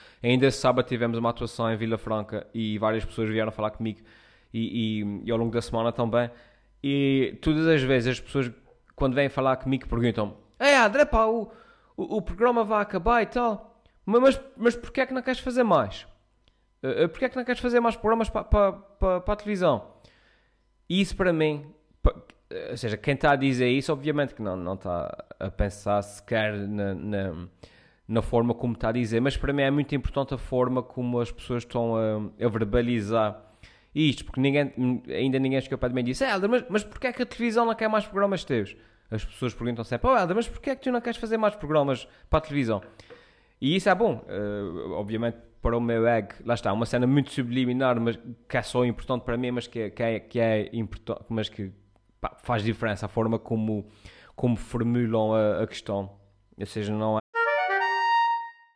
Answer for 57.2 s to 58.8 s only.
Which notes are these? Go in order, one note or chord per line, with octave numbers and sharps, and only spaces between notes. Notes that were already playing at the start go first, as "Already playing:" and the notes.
A#4
D5
F#5
G4
A#5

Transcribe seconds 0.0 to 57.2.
ainda esse sábado tivemos uma atuação em Vila Franca e várias pessoas vieram falar comigo e, e, e, ao longo da semana também. E todas as vezes as pessoas, quando vêm falar comigo, perguntam: Ei André, pá, o, o, o, programa vai acabar e tal, mas, mas porquê é que não queres fazer mais? Uh, porquê é que não queres fazer mais programas para, para, para, para a televisão? E isso para mim, ou seja, quem está a dizer isso, obviamente que não, não está a pensar sequer na, na na forma como está a dizer, mas para mim é muito importante a forma como as pessoas estão a, a verbalizar isto, porque ninguém, ainda ninguém chegou para mim e disse, Helder, mas, mas porquê é que a televisão não quer mais programas teus? As pessoas perguntam sempre, oh Helder, mas porquê é que tu não queres fazer mais programas para a televisão? E isso é bom, uh, obviamente para o meu ego, lá está, uma cena muito subliminar, mas que é só importante para mim, mas que é, que é, que é importante, mas que pá, faz diferença a forma como, como formulam a, a questão. Ou seja, não